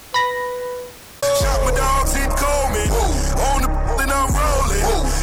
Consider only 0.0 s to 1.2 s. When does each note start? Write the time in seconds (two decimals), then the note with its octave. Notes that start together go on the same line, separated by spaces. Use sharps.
0.14 B4 B5 A#6